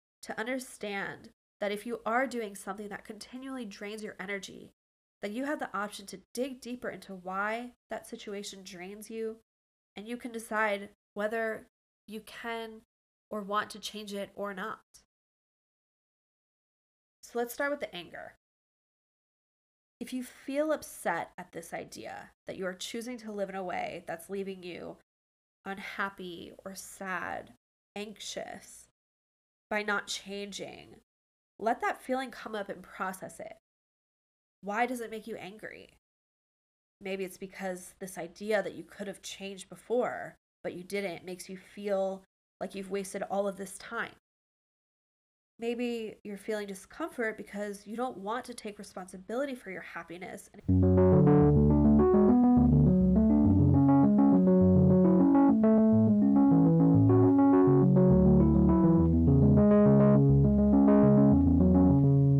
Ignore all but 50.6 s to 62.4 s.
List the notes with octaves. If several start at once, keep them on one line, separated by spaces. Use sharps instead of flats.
F#2
F#3
F#3
D3
D3
D2
D2
D4
A3
F#4
G#3
B3
B3
D2
D3
F#3
C#2
A3
D4
F#2
C#3
C#4
C#4
G#3
C#4
F#3
F#3
F#2
D3
F#3
E4
C#4
C#4
A3
A3
A3
A2
G#3
C#4
C#4
E3
E3
C#4
A2
F#4
C#4
C#4
F#4
C#3
F#3
F#3
D2
D2
E4
F#3
E4
E3
E2
E2
C#3
G#3
G#3
G#3
C#3
G#3
C#3
C#2
G#3
G#3
C#4
G#3
C#3
C#4
E2
E2
F#3
C#4
C#3
C#3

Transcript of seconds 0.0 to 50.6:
To understand that if you are doing something that continually drains your energy, that you have the option to dig deeper into why that situation drains you, and you can decide whether you can or want to change it or not. So let's start with the anger. If you feel upset at this idea that you are choosing to live in a way that's leaving you unhappy or sad, anxious by not changing, let that feeling come up and process it. Why does it make you angry? Maybe it's because this idea that you could have changed before, but you didn't, makes you feel like you've wasted all of this time. Maybe you're feeling discomfort because you don't want to take responsibility for your happiness and